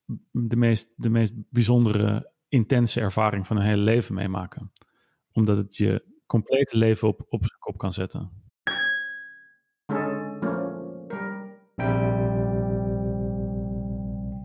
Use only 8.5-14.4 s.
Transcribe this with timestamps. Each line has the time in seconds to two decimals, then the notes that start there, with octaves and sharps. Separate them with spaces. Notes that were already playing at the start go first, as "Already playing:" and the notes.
8.67 G#6
9.89 D3 G#3 C#4 G#4 A4
10.42 F3 A3 A#3 C#4
11.10 G3 A#4
11.78 A#1 C3 G3 G5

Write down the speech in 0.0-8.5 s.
de, meest, de meest bijzondere, intense ervaring van hun hele leven meemaken. Omdat het je complete leven op, op zijn kop kan zetten.